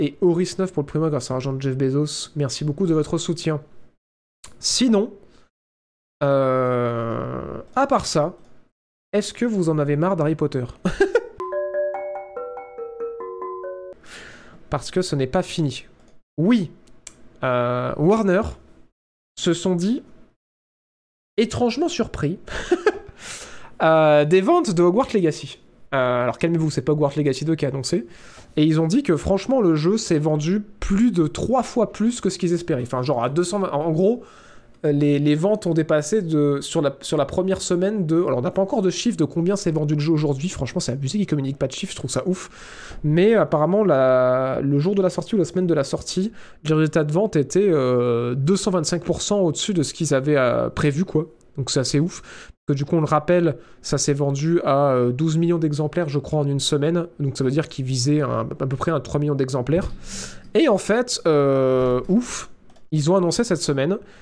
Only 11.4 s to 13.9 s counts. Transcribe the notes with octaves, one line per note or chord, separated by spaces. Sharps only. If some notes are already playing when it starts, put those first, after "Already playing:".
Already playing: F#4
D5
D5
G5
G5
B4
G5
A#4
A#4
F#4
F#4
C#5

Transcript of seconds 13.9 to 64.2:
Parce que ce n'est pas fini. Oui, euh, Warner se sont dit étrangement surpris euh, des ventes de Hogwarts Legacy. Euh, alors calmez-vous, c'est pas Hogwarts Legacy 2 qui a annoncé. Et ils ont dit que franchement le jeu s'est vendu plus de trois fois plus que ce qu'ils espéraient. Enfin genre à 200... En gros, les, les ventes ont dépassé de, sur, la, sur la première semaine de... Alors on n'a pas encore de chiffre de combien s'est vendu le jeu aujourd'hui. Franchement c'est abusé qu'ils communiquent pas de chiffres, je trouve ça ouf. Mais apparemment la, le jour de la sortie ou la semaine de la sortie, les résultats de vente étaient euh, 225% au-dessus de ce qu'ils avaient euh, prévu quoi. Donc c'est assez ouf. Que du coup, on le rappelle, ça s'est vendu à euh, 12 millions d'exemplaires, je crois, en une semaine. Donc ça veut dire qu'ils visaient un- à peu près un 3 millions d'exemplaires. Et en fait, euh, ouf, ils ont annoncé cette semaine